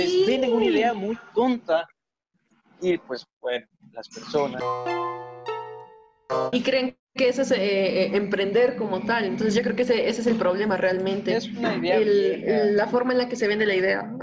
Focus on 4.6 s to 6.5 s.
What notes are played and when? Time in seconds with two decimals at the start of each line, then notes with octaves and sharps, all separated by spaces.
4.61 B2 C6
4.86 F4 A5 C6
5.46 A4 A#5
6.30 C3 D#3